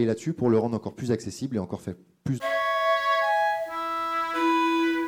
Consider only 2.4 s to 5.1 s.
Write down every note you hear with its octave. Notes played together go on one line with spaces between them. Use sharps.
C#5 E5
G#5
E4
E4 B4